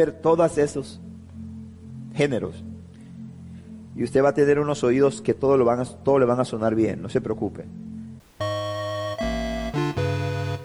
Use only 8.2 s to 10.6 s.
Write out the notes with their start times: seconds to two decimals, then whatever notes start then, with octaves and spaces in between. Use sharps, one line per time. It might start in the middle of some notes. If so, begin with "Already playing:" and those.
8.40 G#2 D#5 C#6
9.18 A1 A#3 E5
9.74 D3 D4 F4
9.97 G2 C#3 B4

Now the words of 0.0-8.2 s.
ver todos esos géneros. Y usted va a tener unos oídos que todo, lo van a, todo le van a sonar bien, no se preocupe.